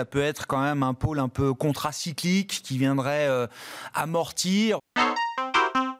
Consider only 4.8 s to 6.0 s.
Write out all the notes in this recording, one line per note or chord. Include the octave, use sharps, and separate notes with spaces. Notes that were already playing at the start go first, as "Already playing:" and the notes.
B3 D#4 A4 C5 C#5
A#5
C4
E4 F#4 G4 A#4 C5 G5
C4